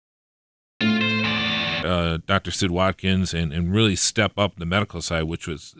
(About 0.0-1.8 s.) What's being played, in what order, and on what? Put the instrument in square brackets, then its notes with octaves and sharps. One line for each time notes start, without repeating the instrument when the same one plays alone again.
[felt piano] A2 [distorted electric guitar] F4
[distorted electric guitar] C5
E2 D5